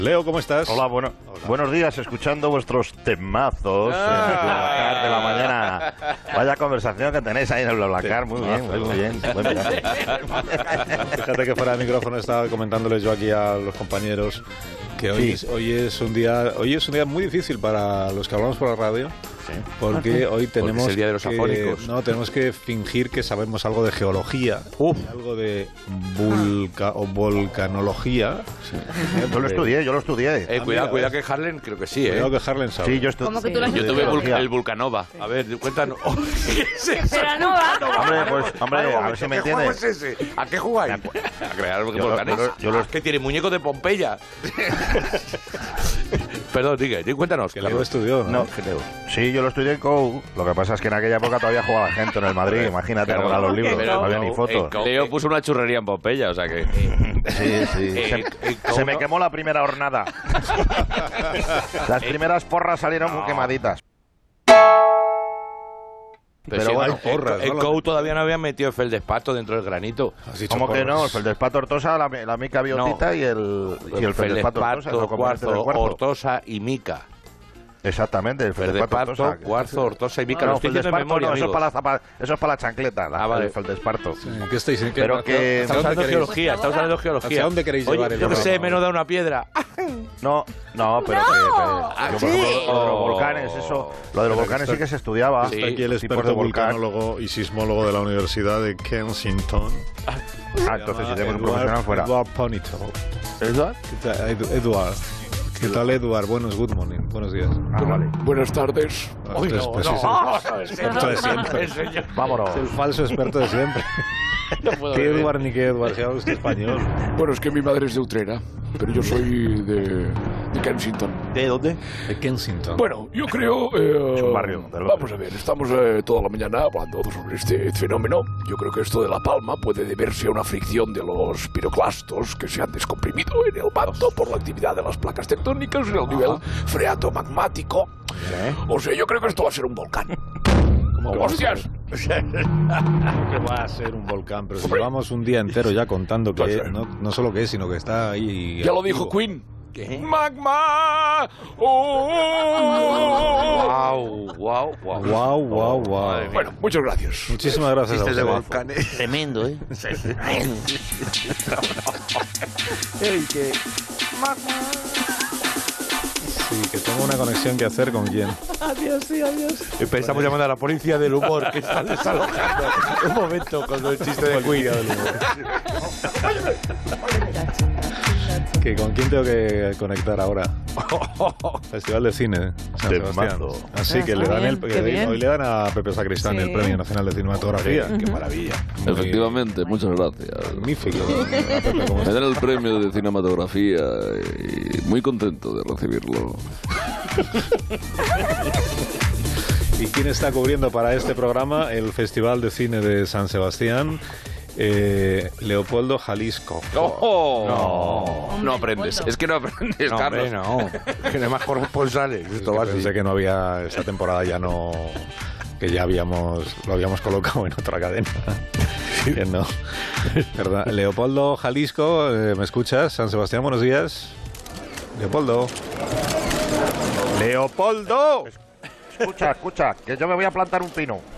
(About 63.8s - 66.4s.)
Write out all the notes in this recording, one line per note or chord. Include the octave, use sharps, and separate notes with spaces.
A4 E5 G#5 C#6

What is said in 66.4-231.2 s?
Pero Pero si bueno, porras, el ¿no? COU todavía no había metido el feldespato dentro del granito. ¿Cómo que no? El feldespato hortosa, la, la mica biotita No. y el, y el feldespato feldespato, cuarzo, cuarzo. ortosa y mica. Exactamente, el feldespato Feldespato, hortosa. cuarzo, ortosa y mica. No, diciendo de memoria, no, eso es, para la, eso es para la chancleta, la, Ah, vale. el feldesparto. Sí, ¿Qué estáis qué- Pero que- ¿hacia Estamos hablando de geología, estamos hablando de geología. ¿Hacia dónde queréis Oye, llevar el Yo que sé, programa? me no da una piedra. No, no, pero que, que- yo, por ejemplo, lo de los volcanes, eso, lo de los volcanes sí que se estudiaba. Está aquí el experto vulcanólogo y sismólogo de la Universidad de Kensington. Ah, entonces si tenemos un profesional fuera. Eduard Ponito. ¿Edward? ¿Qué tal, Edu- Eduard. ¿Qué tal, Eduard? Buenos, good morning. Buenos días. Ah, vale. Buenas tardes. Ah, pues- pues sí, sí, el experto de siempre. Vámonos. Es el falso experto de siempre. ¿Qué Eduard ni qué Eduard? Si habla usted español. Bueno, es que mi madre es de Utrera, pero yo soy de, de Kensington. ¿De dónde? De Kensington. Bueno, yo creo... eh, Es un barrio barrio. Vamos a ver, estamos eh, toda la mañana hablando sobre este fenómeno. Yo creo que esto de la palma puede deberse a una fricción de los piroclastos que se han descomprimido en el manto por la actividad de las placas tectónicas en el nivel freatomagmático. O sea, yo creo que esto va a ser un volcán. ¿Cómo ¡Hostias! que va a ser un volcán, pero si llevamos un día entero ya contando que es- no, no solo que es, sino que está ahí. Ya lo dijo activo. Queen. ¡Magma! ¡Oh! Wow, wow, wow. Guau, guau, guau. Bueno, muchas gracias. Muchísimas gracias a Chistes de volcanes. Tremendo, ¿eh? Sí, que tengo una conexión que hacer con quién. Empezamos llamando a la policía del humor que está desalojando. Un momento, cuando el chiste de Queen. Que con quién tengo que conectar ahora. Festival de Cine San Del Sebastián. mando. Así Ah, que está le dan bien, el qué que bien. hoy le dan a Pepe Sacristán Sí. el Premio Nacional de Cinematografía. Qué maravilla. Muy Efectivamente, muchas gracias. Magnífico. A Pepe, ¿cómo Me dan el premio de cinematografía y muy contento de recibirlo. ¿Y quién está cubriendo para este programa el Festival de Cine de San Sebastián? Eh, Leopoldo Jalisco. No, no aprendes. Leopoldo. Es que no aprendes, No, Carlos. hombre, no. Que más corresponsales. Es Esto que pensé que no había esta temporada ya no que ya habíamos lo habíamos colocado en otra cadena Que no ¿Verdad? Leopoldo Jalisco eh, me escuchas San Sebastián buenos días Leopoldo Leopoldo Escucha, escucha, que yo me voy a plantar un pino.